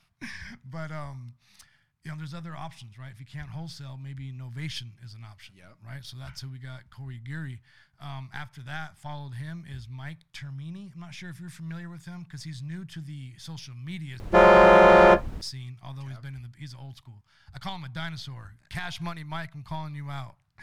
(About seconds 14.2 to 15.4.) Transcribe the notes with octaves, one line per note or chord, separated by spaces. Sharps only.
F3 F#3 G#3 F4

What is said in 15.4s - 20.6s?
scene, although he's been in the he's old school. I call him a dinosaur. Cash Money Mike, I'm calling you out.